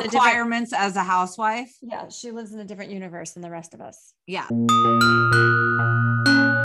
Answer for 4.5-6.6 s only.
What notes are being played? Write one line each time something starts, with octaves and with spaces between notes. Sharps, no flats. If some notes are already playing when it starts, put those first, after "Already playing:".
Already playing: A#2
D#6
A#2
F6
A#2 F#6
A#2
C#4 F#6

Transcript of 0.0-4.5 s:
requirements as a housewife. Yeah, she lives in a different universe than the rest of us. Yeah.